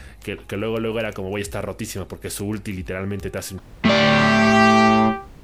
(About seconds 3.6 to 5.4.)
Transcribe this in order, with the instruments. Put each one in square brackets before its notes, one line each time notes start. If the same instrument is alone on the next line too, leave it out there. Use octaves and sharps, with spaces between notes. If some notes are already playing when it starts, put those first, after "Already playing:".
[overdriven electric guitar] A2 D5 [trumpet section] G4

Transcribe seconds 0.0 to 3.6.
que, luego luego era como, güey, está rotísima porque su ulti literalmente te hace un